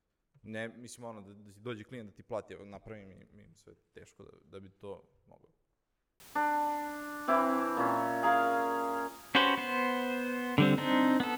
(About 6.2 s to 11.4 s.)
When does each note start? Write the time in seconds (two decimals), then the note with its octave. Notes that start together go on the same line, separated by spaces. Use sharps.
6.35 D4
7.28 E3 C4 E4 D6
7.77 A#2 C#4
8.23 G#4 A#4 F5
9.35 C#4 F#4 G4 B4 C5
9.57 B3 C5
10.58 D3 G3 C4
10.78 C4 D4 D#4
11.20 B3 A4